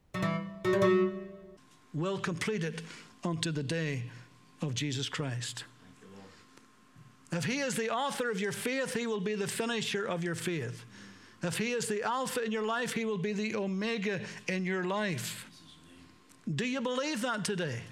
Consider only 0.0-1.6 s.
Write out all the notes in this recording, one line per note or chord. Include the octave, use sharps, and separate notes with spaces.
F#3
E3
F#3
G3
F#3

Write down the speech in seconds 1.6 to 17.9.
will complete it unto the day of Jesus Christ. Thank you, Lord. If he is the author of your faith, he will be the finisher of your faith. If he is the Alpha in your life, he will be the Omega in your life. Do you believe that today?